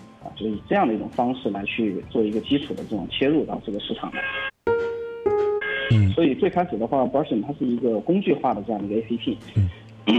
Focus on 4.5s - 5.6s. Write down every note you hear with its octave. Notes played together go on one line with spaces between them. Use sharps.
A#4
G#4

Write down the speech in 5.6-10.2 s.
嗯，所以最开始的话 b r s o n 它是一个工具化的这样的一个 APP。嗯，